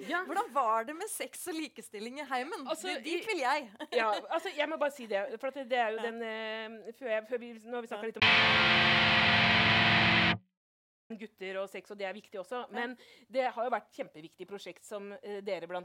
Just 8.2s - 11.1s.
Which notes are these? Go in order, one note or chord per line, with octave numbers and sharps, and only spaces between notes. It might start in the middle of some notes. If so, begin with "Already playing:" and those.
A2 F3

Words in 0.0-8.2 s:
Ja. Hvordan var det med sex og likestilling i heimen? Altså, det, dit vil jeg. ja, altså, jeg må bare si det. For det er jo den uh, før jeg, før vi, Nå har vi snakka litt